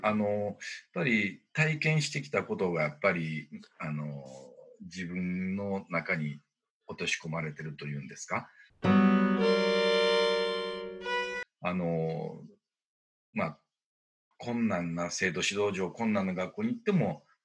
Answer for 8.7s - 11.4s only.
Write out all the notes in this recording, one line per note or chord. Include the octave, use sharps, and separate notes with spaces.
F#3 G3 B3
A#4 D5 C6
B4 B5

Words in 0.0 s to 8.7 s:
あの、やっぱり体験してきたことがやっぱり、あの、自分の中に落とし込まれてるというんですか？